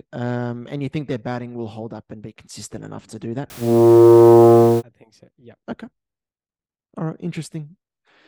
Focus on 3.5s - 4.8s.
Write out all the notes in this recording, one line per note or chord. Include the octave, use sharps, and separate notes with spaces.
A#2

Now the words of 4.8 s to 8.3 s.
I think so. Yeah, Okay. All right, interesting.